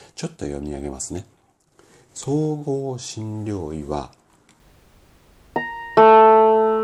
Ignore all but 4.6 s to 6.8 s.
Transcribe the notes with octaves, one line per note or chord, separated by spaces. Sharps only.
A#5
A3